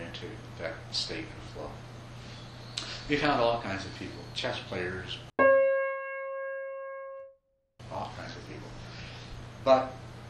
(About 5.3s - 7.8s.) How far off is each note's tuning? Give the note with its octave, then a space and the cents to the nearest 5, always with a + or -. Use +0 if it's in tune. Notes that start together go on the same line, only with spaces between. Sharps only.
C#5 -45